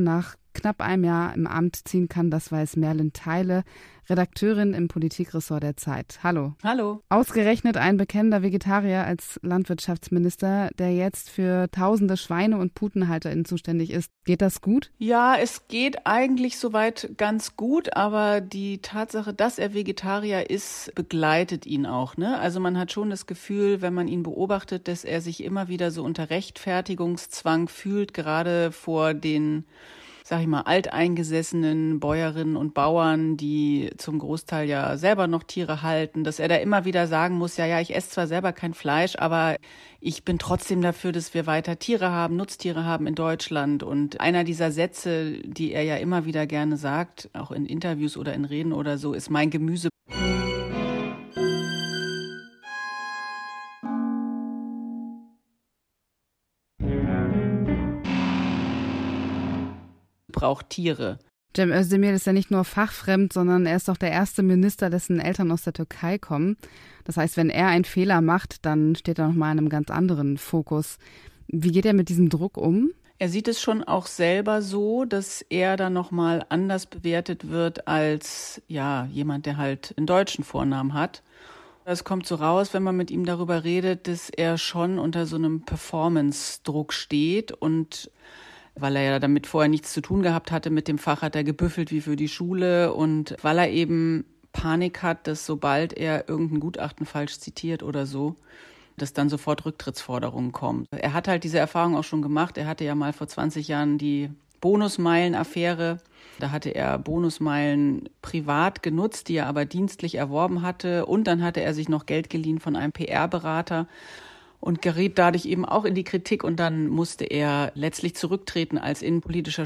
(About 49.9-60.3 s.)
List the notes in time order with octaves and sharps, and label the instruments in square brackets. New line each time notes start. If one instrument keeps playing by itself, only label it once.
[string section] B1 F#3 G3 B4 F#6 C#7
D3 E3 G#3 B3 F4
[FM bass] E3 [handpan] A#3 [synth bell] F#4 F5 [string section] G6
[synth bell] F#6
[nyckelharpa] G#5 C6
[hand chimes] A#3 C#4 G#5
[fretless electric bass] A#1 G2 C#3
G#1 F#2 B2
B2 G3 G#3
E1 B1 B2 D4
[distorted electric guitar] F#2 C3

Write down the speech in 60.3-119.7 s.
braucht Tiere. Cem Özdemir ist ja nicht nur fachfremd, sondern er ist auch der erste Minister, dessen Eltern aus der Türkei kommen. Das heißt, wenn er einen Fehler macht, dann steht er nochmal in einem ganz anderen Fokus. Wie geht er mit diesem Druck um? Er sieht es schon auch selber so, dass er dann nochmal anders bewertet wird als, ja, jemand, der halt einen deutschen Vornamen hat. Es kommt so raus, wenn man mit ihm darüber redet, dass er schon unter so einem Performance-Druck steht und weil er ja damit vorher nichts zu tun gehabt hatte mit dem Fach, hat er gebüffelt wie für die Schule und weil er eben Panik hat, dass sobald er irgendein Gutachten falsch zitiert oder so, dass dann sofort Rücktrittsforderungen kommen. Er hat halt diese Erfahrung auch schon gemacht. Er hatte ja mal vor 20 Jahren die Bonusmeilen-Affäre. Da hatte er Bonusmeilen privat genutzt, die er aber dienstlich erworben hatte. Und dann hatte er sich noch Geld geliehen von einem PR-Berater und geriet dadurch eben auch in die Kritik und dann musste er letztlich zurücktreten als innenpolitischer